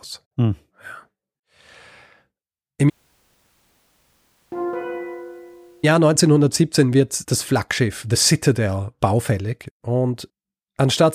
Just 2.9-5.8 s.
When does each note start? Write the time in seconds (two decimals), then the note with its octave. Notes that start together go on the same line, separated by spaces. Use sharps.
4.52 F4
4.73 B4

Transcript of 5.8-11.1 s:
Jahr 1917 wird das Flaggschiff The Citadel baufällig und anstatt